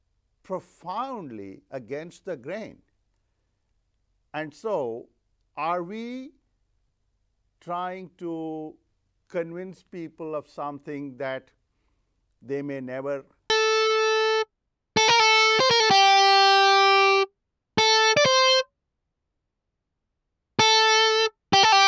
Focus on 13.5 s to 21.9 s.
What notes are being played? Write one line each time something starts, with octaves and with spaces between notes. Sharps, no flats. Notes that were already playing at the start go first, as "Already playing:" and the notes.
Already playing: A4
A4
A#4
A4
C5
A#4
A4
G4
A4
D5
C5
A4
G4
A4
G4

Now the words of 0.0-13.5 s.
profoundly against the grain. And so, are we trying to convince people of something that they may never